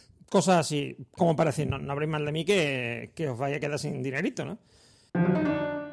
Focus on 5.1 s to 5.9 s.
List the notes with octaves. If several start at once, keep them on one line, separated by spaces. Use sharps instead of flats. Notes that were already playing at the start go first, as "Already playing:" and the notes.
F3
F#3
D#4
D4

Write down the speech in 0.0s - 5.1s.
cosas así, como para decir, no, no habréis mal de mí que, os vaya a quedar sin dinerito, ¿no?